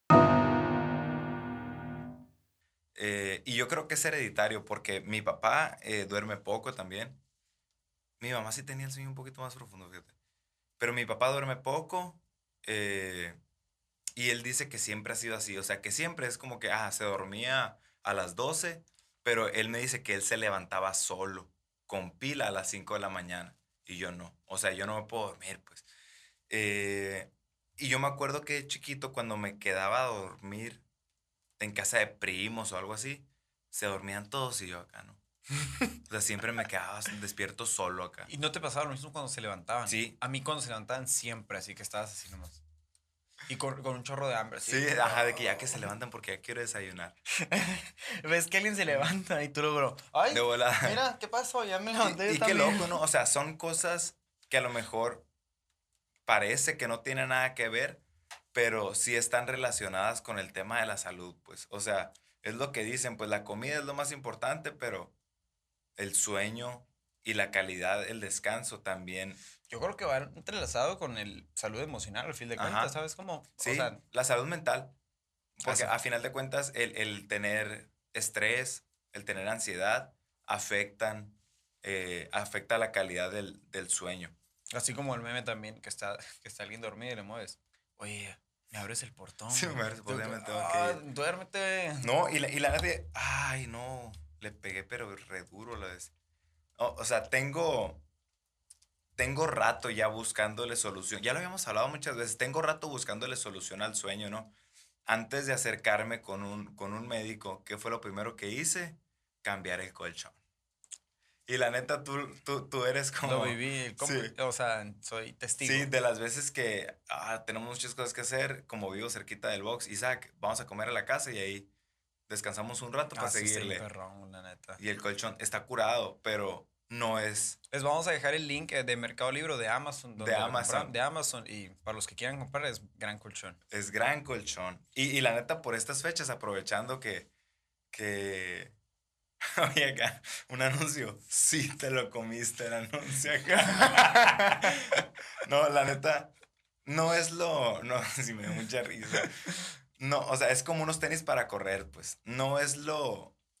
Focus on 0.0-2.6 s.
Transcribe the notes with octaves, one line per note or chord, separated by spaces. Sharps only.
G1 D#2 A#2 B3 E5 A#5 D#6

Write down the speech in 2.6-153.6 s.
Eh, y yo creo que es hereditario porque mi papá eh, duerme poco también. Mi mamá sí tenía el sueño un poquito más profundo, fíjate. Pero mi papá duerme poco. Eh, y él dice que siempre ha sido así. O sea, que siempre es como que, ah, se dormía a las 12, pero él me dice que él se levantaba solo con pila a las 5 de la mañana y yo no. O sea, yo no me puedo dormir, pues. Eh, y yo me acuerdo que chiquito, cuando me quedaba a dormir en casa de primos o algo así, se dormían todos y yo acá, ¿no? o sea, siempre me quedaba despierto solo acá. ¿Y no te pasaba lo mismo cuando se levantaban? Sí. A mí cuando se levantaban siempre, así que estabas así nomás. Y con, un chorro de hambre. Sí, ajá, de que ya que se levantan porque ya quiero desayunar. Ves que alguien se levanta y tú luego, ay, mira, ¿qué pasó? Ya me levanté. Y, y qué loco, ¿no? O sea, son cosas que a lo mejor parece que no tienen nada que ver, pero sí están relacionadas con el tema de la salud, pues. O sea, es lo que dicen, pues la comida es lo más importante, pero el sueño y la calidad, el descanso también yo creo que va entrelazado con el salud emocional, al fin de cuentas, ¿sabes cómo? Sí, la salud mental. Porque a final de cuentas, el, tener estrés, el tener ansiedad, afectan, eh, afecta la calidad del, sueño. Así como el meme también, que está, que está alguien dormido y le mueves. Oye, me abres el portón. Sí, me abres el portón, me tengo ah, Duérmete. No, y la, y la de, ay, no, le pegué, pero re duro la vez. o sea, tengo tengo rato ya buscándole solución. Ya lo habíamos hablado muchas veces. Tengo rato buscándole solución al sueño, ¿no? Antes de acercarme con un, con un médico, ¿qué fue lo primero que hice? Cambiar el colchón. Y la neta, tú, tú, tú eres como... Lo viví, o sea, soy testigo. Sí, de las veces que ah, tenemos muchas cosas que hacer, como vivo cerquita del box, Isaac, vamos a comer a la casa y ahí descansamos un rato para ah, seguirle. Y el colchón está curado, pero no es. Les vamos a dejar el link eh, de Mercado Libre de Amazon. de Amazon. de Amazon. Y para los que quieran comprar, es gran colchón. Es gran colchón. Y, y la neta, por estas fechas, aprovechando que. que Oye, acá, un anuncio. Sí, te lo comiste el anuncio acá. no, la neta, no es lo. No, sí me da mucha risa. No, o sea, es como unos tenis para correr, pues. No es lo.